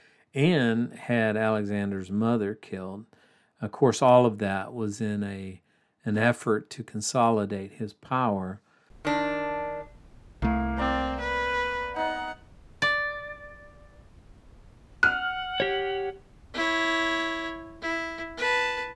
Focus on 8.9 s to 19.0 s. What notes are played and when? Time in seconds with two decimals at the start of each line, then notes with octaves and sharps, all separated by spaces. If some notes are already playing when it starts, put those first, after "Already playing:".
9.05 D#3 D4
10.42 C2 A2 A3 A#3
10.78 C4 D5 A#5
11.21 B4
11.96 B3 D#4 F#5
12.82 D5
15.03 F#5 F6 F#6
15.60 G4 C#5
16.54 E4 C#5
17.82 E4
18.37 B4 A5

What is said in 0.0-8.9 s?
and had Alexander's mother killed. Of course, all of that was in a an effort to consolidate his power.